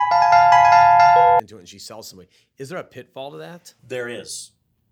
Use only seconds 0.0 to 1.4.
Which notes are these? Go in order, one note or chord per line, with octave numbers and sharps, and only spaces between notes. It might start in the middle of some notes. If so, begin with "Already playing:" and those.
Already playing: G#5 B5
F5 A5
G#5
F5 A5
G#5 B5
G#5
F5 A5
F5 A5
B4